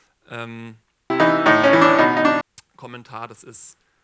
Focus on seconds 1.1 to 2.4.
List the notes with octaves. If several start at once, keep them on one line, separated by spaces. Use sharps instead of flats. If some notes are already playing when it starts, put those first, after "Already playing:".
Already playing: C3 E4
E3 D#4
A2 D#4
C#4
E3
D4
B2 D#4
D#4
D4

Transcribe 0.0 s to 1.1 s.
ähm,